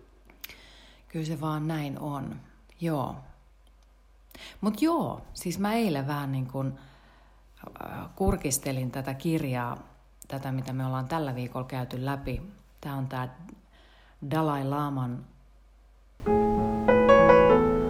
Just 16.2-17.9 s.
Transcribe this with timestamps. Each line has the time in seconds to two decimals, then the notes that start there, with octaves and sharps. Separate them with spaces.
16.26 A2 G#4
16.57 A2
16.88 A2 B4
17.09 C#5
17.18 E3
17.29 B4
17.49 E2 A4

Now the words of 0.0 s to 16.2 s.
Kyllä se vaan näin on. Joo. Mutta joo, siis mä eilen vähän niin kuin äh, kurkistelin tätä kirjaa, tätä mitä me ollaan tällä viikolla käyty läpi. Tämä on tämä Dalai Laman